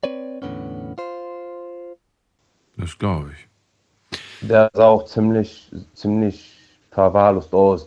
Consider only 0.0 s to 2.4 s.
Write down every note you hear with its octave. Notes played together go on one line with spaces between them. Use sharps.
C4 B4 C#5 D5
E2 A2 D3 B3 C#4
F4 C5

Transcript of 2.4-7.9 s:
Das glaube ich. Der sah auch ziemlich, ziemlich verwahrlost aus.